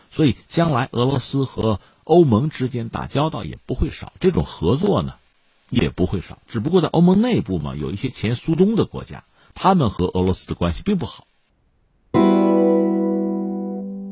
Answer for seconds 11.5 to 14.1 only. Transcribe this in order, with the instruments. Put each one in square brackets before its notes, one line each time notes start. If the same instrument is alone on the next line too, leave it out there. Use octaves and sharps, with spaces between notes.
[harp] G3 B3 C6 [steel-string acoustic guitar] E4 F#4 B4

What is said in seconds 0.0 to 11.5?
所以，将来俄罗斯和欧盟之间打交道也不会少，这种合作呢也不会少。只不过在欧盟内部嘛，有一些前苏东的国家，他们和俄罗斯的关系并不好。